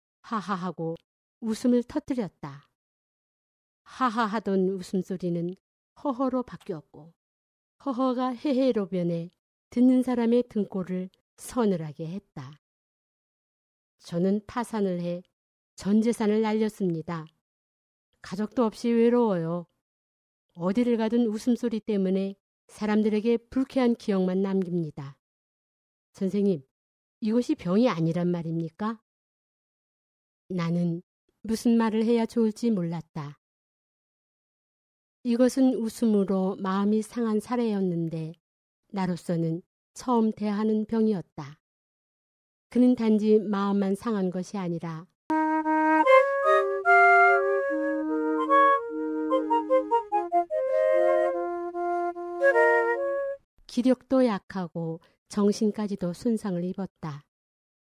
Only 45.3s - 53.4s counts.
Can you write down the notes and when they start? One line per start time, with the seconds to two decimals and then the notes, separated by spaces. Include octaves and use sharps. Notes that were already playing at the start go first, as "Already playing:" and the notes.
Already playing: D#4
45.63 D#4
45.99 A#5
46.04 C5 C#5 C6
46.44 G4 D#5 D#6
46.85 G4 F5 F6
47.26 C#5
47.67 D#4
48.07 A#4
48.37 C6
48.48 A#4 C#5 C#6
48.89 D#4
49.29 G#4 C5 C6
49.49 A#4 A#5
49.69 G#4 C5 C6
49.90 A#4 A#5
50.10 F4 G#4 G#5
50.31 F4 F5
50.51 C5 D#5
50.67 C#5
50.71 D#5
50.92 F4
51.33 F4
51.73 F4
52.13 F4
52.41 C#5
52.54 A#4 D#5
52.94 C#5